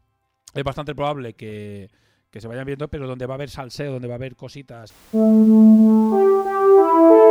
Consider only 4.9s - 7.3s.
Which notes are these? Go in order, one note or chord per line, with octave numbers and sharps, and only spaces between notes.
A3
A3
A3
G4
G4
E4
A4